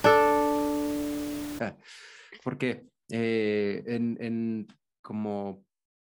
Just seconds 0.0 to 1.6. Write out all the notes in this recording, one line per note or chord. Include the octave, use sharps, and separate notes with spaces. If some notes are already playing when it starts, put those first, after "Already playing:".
D4 A4